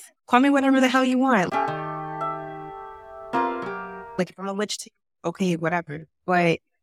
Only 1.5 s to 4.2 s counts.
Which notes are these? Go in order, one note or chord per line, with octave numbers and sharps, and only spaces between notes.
A3 C#4 G4 E5
D#3
E5
A#3 C4 F4 B4
F#3 G4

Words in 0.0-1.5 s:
Call me whatever the hell you want.